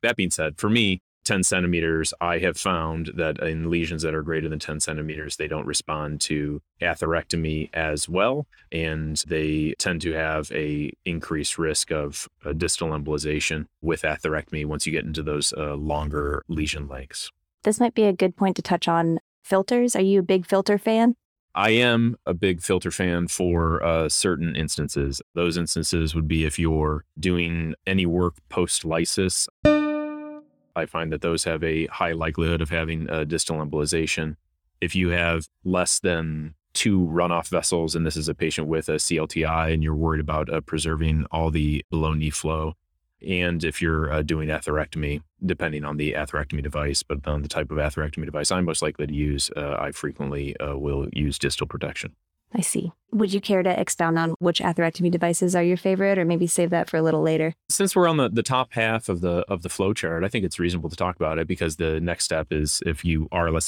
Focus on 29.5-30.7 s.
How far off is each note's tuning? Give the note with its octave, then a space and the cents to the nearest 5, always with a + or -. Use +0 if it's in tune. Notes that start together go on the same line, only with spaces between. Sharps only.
D4 +35 D5 +45